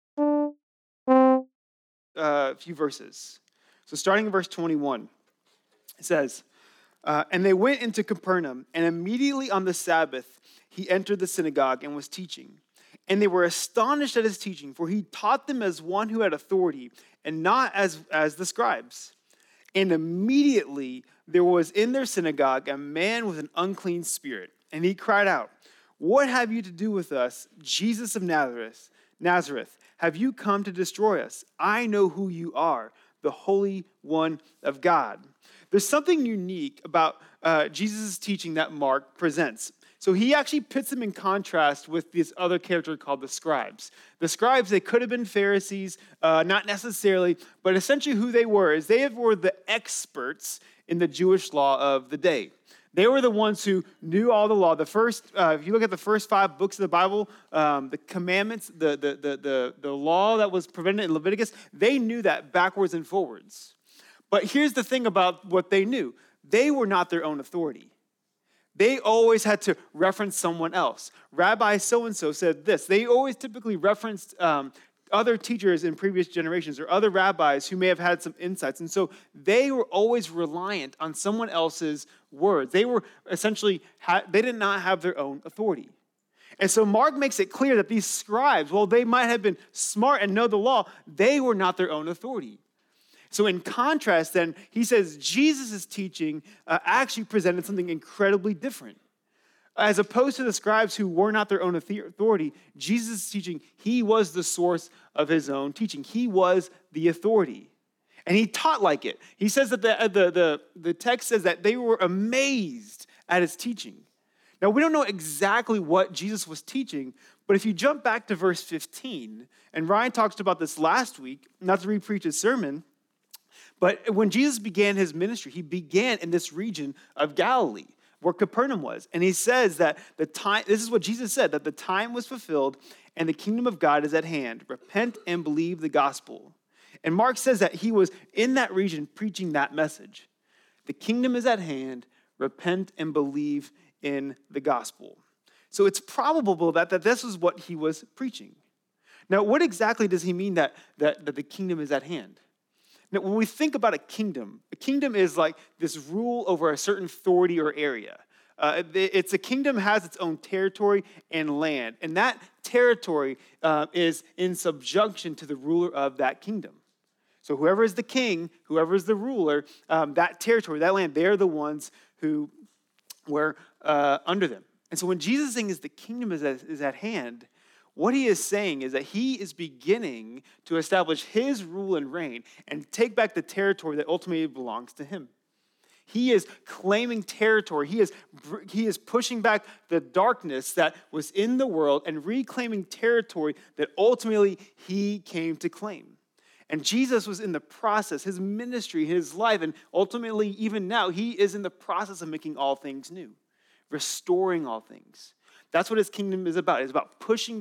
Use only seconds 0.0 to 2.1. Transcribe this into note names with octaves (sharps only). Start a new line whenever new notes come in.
D4
C4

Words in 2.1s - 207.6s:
uh, few verses. So, starting in verse 21, it says, uh, And they went into Capernaum, and immediately on the Sabbath, he entered the synagogue and was teaching. And they were astonished at his teaching, for he taught them as one who had authority, and not as, as the scribes. And immediately there was in their synagogue a man with an unclean spirit, and he cried out, What have you to do with us, Jesus of Nazareth? Nazareth, have you come to destroy us? I know who you are, the Holy One of God. There's something unique about uh, Jesus' teaching that Mark presents. So he actually puts them in contrast with this other character called the scribes. The scribes, they could have been Pharisees, uh, not necessarily, but essentially who they were is they were the experts in the Jewish law of the day. They were the ones who knew all the law. The first, uh, if you look at the first five books of the Bible, um, the commandments, the, the, the, the, the law that was prevented in Leviticus, they knew that backwards and forwards. But here's the thing about what they knew they were not their own authority. They always had to reference someone else. Rabbi so and so said this. They always typically referenced um, other teachers in previous generations or other rabbis who may have had some insights. And so they were always reliant on someone else's words. They were essentially, they did not have their own authority. And so Mark makes it clear that these scribes, while they might have been smart and know the law, they were not their own authority. So, in contrast, then, he says Jesus' teaching uh, actually presented something incredibly different. As opposed to the scribes who were not their own authority, Jesus' teaching, he was the source of his own teaching. He was the authority. And he taught like it. He says that the, uh, the, the, the text says that they were amazed at his teaching. Now, we don't know exactly what Jesus was teaching, but if you jump back to verse 15, and Ryan talked about this last week, not to repreach his sermon, but when Jesus began his ministry, he began in this region of Galilee where Capernaum was. And he says that the time, this is what Jesus said, that the time was fulfilled and the kingdom of God is at hand. Repent and believe the gospel. And Mark says that he was in that region preaching that message. The kingdom is at hand. Repent and believe in the gospel. So it's probable that, that this is what he was preaching. Now, what exactly does he mean that, that, that the kingdom is at hand? Now, when we think about a kingdom, a kingdom is like this rule over a certain authority or area. Uh, it's a kingdom has its own territory and land, and that territory uh, is in subjunction to the ruler of that kingdom. So whoever is the king, whoever is the ruler, um, that territory, that land, they're the ones who were uh, under them. And so when Jesus is saying the kingdom is at, is at hand, what he is saying is that he is beginning to establish his rule and reign and take back the territory that ultimately belongs to him. He is claiming territory. He is, he is pushing back the darkness that was in the world and reclaiming territory that ultimately he came to claim. And Jesus was in the process, his ministry, his life, and ultimately, even now, he is in the process of making all things new, restoring all things. That's what his kingdom is about. It's about pushing